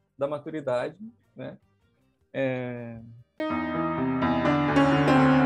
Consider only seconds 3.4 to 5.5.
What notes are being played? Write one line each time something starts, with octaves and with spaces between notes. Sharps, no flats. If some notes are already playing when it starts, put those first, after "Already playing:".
Already playing: D#4
E2
E3
C3
E2
D3 D4
D2
C#4
D3
C4
D2